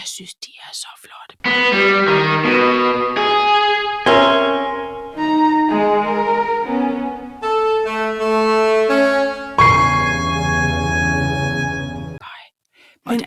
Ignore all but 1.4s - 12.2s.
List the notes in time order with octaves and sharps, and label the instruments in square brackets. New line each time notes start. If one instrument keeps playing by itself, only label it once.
[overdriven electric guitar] B3
G3
D#3
B2
G#4
[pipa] C4 C#4 E5 [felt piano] A#4 [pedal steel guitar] G#5 C6
[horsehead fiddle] D#4 A#5
G#3 G#4
A#4
B3 C#4
[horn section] A4
A3
A3
C#4
[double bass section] E2 G2 C#3 [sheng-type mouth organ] G#5 [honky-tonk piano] C#6 C7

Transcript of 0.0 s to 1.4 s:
synes, de er så flotte,